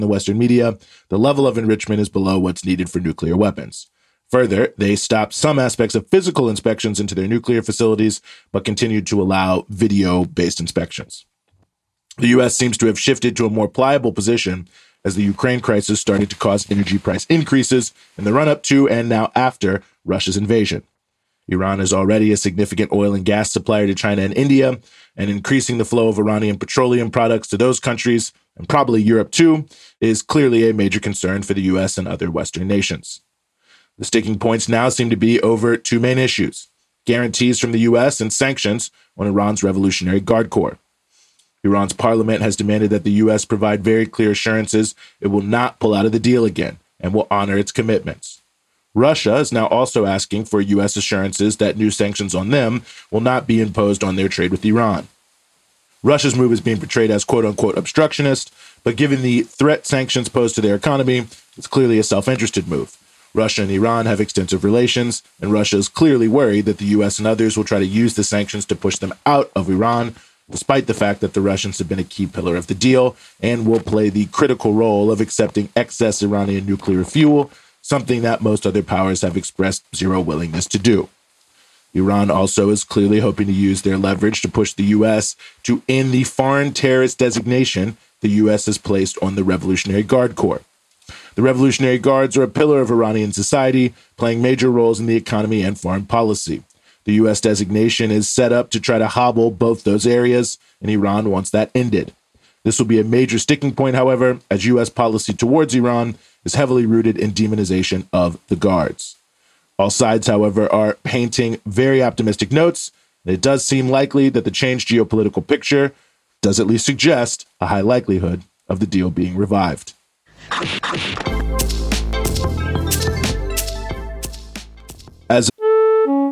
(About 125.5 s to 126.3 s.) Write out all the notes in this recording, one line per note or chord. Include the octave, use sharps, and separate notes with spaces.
A4
C#4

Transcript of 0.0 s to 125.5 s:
the Western media, the level of enrichment is below what's needed for nuclear weapons. Further, they stopped some aspects of physical inspections into their nuclear facilities, but continued to allow video based inspections. The U.S. seems to have shifted to a more pliable position as the Ukraine crisis started to cause energy price increases in the run up to and now after Russia's invasion. Iran is already a significant oil and gas supplier to China and India, and increasing the flow of Iranian petroleum products to those countries, and probably Europe too, is clearly a major concern for the US and other Western nations. The sticking points now seem to be over two main issues guarantees from the US and sanctions on Iran's Revolutionary Guard Corps. Iran's parliament has demanded that the US provide very clear assurances it will not pull out of the deal again and will honor its commitments. Russia is now also asking for U.S. assurances that new sanctions on them will not be imposed on their trade with Iran. Russia's move is being portrayed as quote unquote obstructionist, but given the threat sanctions posed to their economy, it's clearly a self interested move. Russia and Iran have extensive relations, and Russia is clearly worried that the U.S. and others will try to use the sanctions to push them out of Iran, despite the fact that the Russians have been a key pillar of the deal and will play the critical role of accepting excess Iranian nuclear fuel something that most other powers have expressed zero willingness to do. Iran also is clearly hoping to use their leverage to push the U.S. to end the foreign terrorist designation the U.S. has placed on the Revolutionary Guard Corps. The Revolutionary Guards are a pillar of Iranian society, playing major roles in the economy and foreign policy. The U.S. designation is set up to try to hobble both those areas, and Iran wants that ended. This will be a major sticking point, however, as U.S. policy towards Iran is heavily rooted in demonization of the guards. All sides, however, are painting very optimistic notes. it does seem likely that the changed geopolitical picture does at least suggest a high likelihood of the deal being revived. As